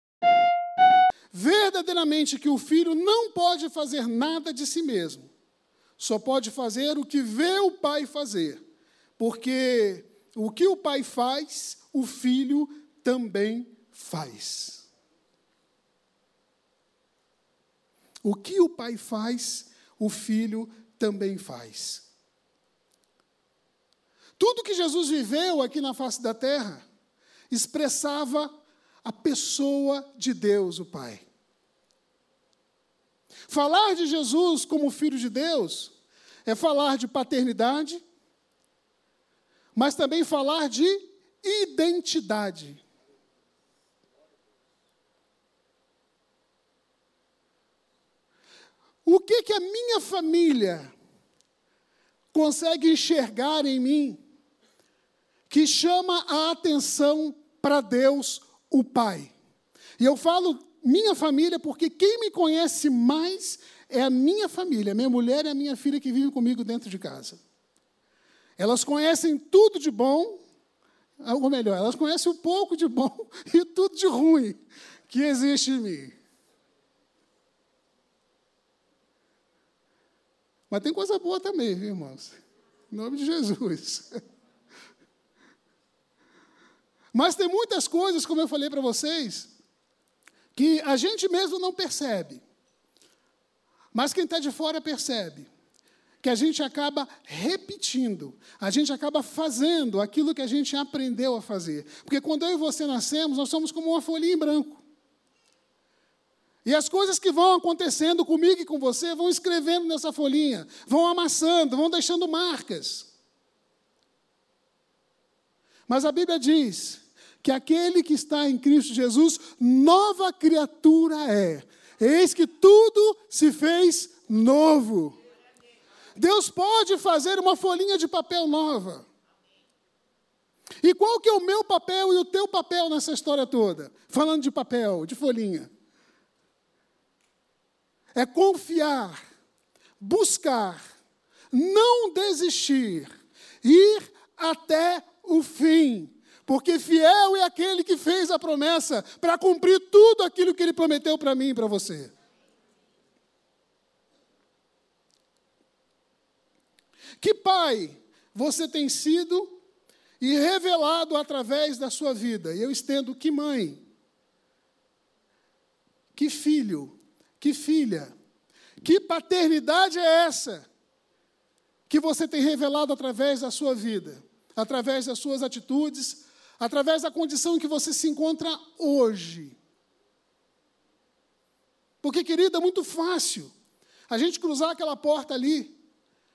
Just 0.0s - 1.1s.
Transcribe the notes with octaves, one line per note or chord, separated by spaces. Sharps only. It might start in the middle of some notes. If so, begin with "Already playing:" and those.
F5
F#5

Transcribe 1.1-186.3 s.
verdadeiramente que o filho não pode fazer nada de si mesmo, só pode fazer o que vê o pai fazer, porque o que o pai faz, o filho também faz. O que o pai faz, o filho também faz. Tudo que Jesus viveu aqui na face da terra expressava a pessoa de Deus, o Pai. Falar de Jesus como filho de Deus é falar de paternidade, mas também falar de identidade. O que que a minha família consegue enxergar em mim que chama a atenção para Deus, o Pai. E eu falo minha família porque quem me conhece mais é a minha família, minha mulher e a minha filha que vivem comigo dentro de casa. Elas conhecem tudo de bom, ou melhor, elas conhecem o pouco de bom e tudo de ruim que existe em mim. Mas tem coisa boa também, viu, irmãos? Em nome de Jesus. Mas tem muitas coisas, como eu falei para vocês, que a gente mesmo não percebe. Mas quem está de fora percebe. Que a gente acaba repetindo, a gente acaba fazendo aquilo que a gente aprendeu a fazer. Porque quando eu e você nascemos, nós somos como uma folhinha em branco. E as coisas que vão acontecendo comigo e com você vão escrevendo nessa folhinha, vão amassando, vão deixando marcas. Mas a Bíblia diz que aquele que está em Cristo Jesus, nova criatura é. Eis que tudo se fez novo. Deus pode fazer uma folhinha de papel nova. E qual que é o meu papel e o teu papel nessa história toda? Falando de papel, de folhinha. É confiar, buscar, não desistir, ir até o fim porque fiel é aquele que fez a promessa para cumprir tudo aquilo que ele prometeu para mim e para você. Que pai você tem sido e revelado através da sua vida? E eu estendo que mãe, que filho, que filha, que paternidade é essa que você tem revelado através da sua vida, através das suas atitudes, através da condição em que você se encontra hoje. Porque, querida, é muito fácil a gente cruzar aquela porta ali.